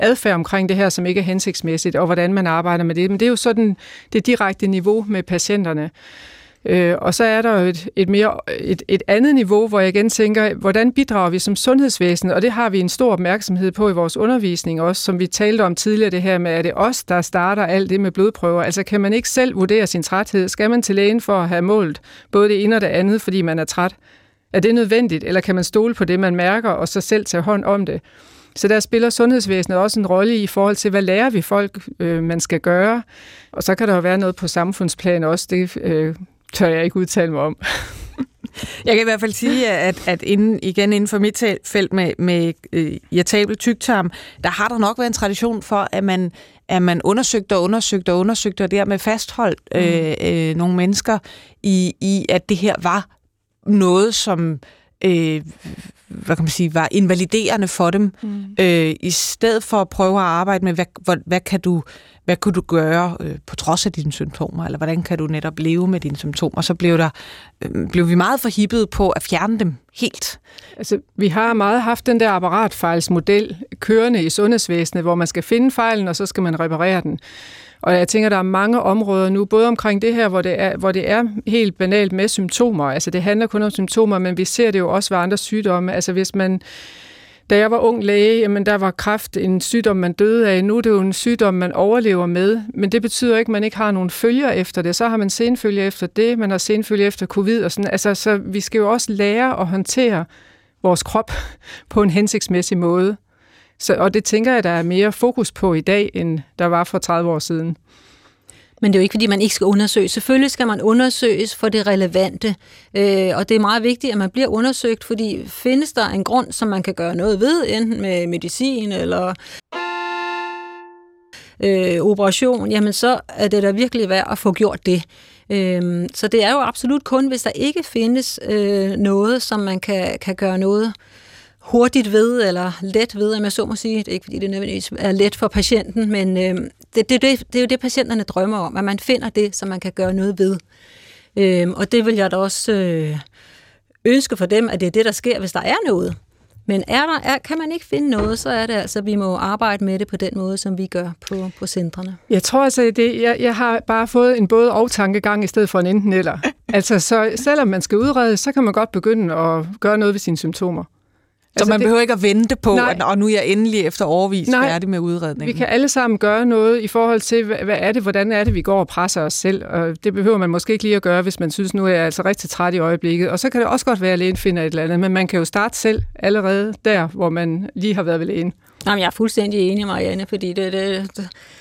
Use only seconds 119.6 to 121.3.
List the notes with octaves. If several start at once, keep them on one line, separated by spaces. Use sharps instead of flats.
F4 A5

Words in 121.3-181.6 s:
øh, operation, jamen så er det da virkelig værd at få gjort det. Øh, så det er jo absolut kun, hvis der ikke findes øh, noget, som man kan, kan gøre noget hurtigt ved, eller let ved, om jeg så må sige. Det er ikke, fordi det nødvendigvis er let for patienten, men øh, det, det, det, det er jo det, patienterne drømmer om, at man finder det, som man kan gøre noget ved. Øh, og det vil jeg da også øh, ønske for dem, at det er det, der sker, hvis der er noget. Men er der, er, kan man ikke finde noget, så er det altså, at vi må arbejde med det på den måde, som vi gør på, på centrene. Jeg tror altså, det, jeg, jeg har bare fået en både og tankegang i stedet for en enten eller. altså, så selvom man skal udrede, så kan man godt begynde at gøre noget ved sine symptomer. Så altså man det, behøver ikke at vente på, nej, at, og nu er jeg endelig efter overvis nej, færdig med udredningen. Vi kan alle sammen gøre noget i forhold til, hvad, hvad er det, hvordan er det, vi går og presser os selv. Og det behøver man måske ikke lige at gøre, hvis man synes, nu er jeg altså rigtig træt i øjeblikket. Og så kan det også godt være, at lægen finder et eller andet, men man kan jo starte selv allerede der, hvor man lige har været ved lægen. Jamen, jeg er fuldstændig enig, Marianne, fordi det, det, det,